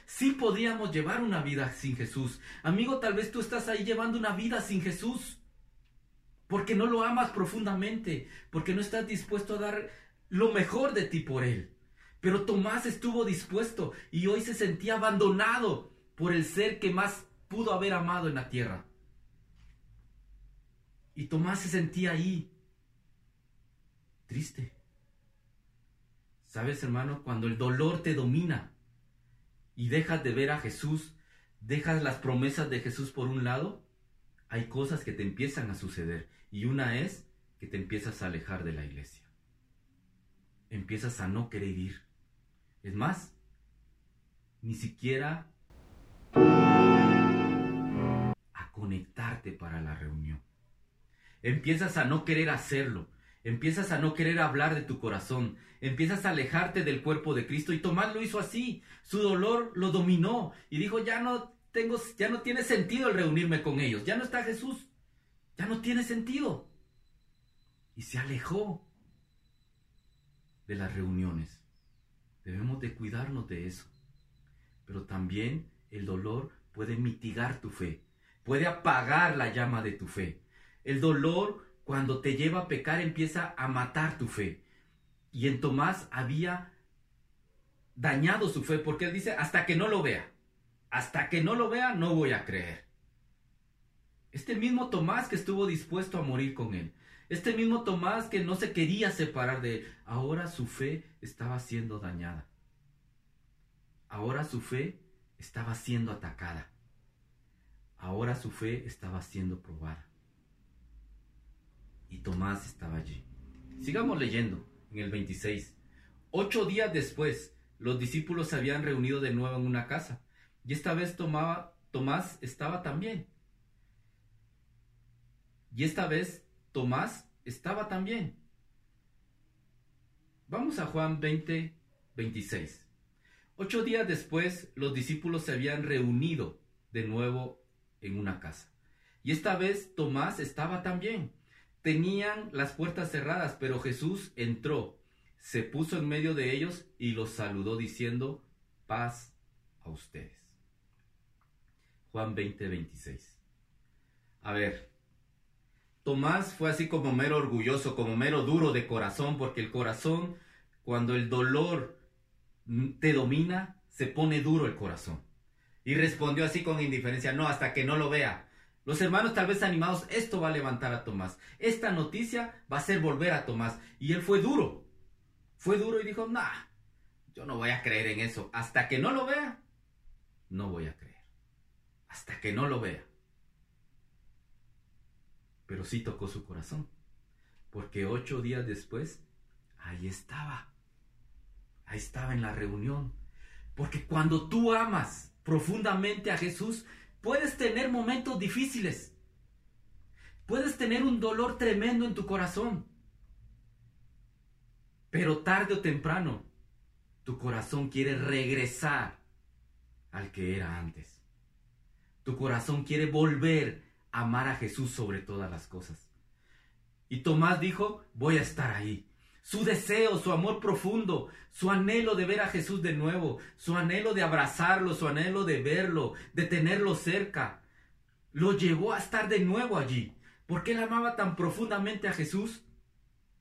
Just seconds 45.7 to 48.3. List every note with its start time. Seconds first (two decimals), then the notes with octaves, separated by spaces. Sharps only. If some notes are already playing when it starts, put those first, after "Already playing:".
46.36 A2 C3 D#3 F3 F#4 A4
47.89 E2 B2 G#3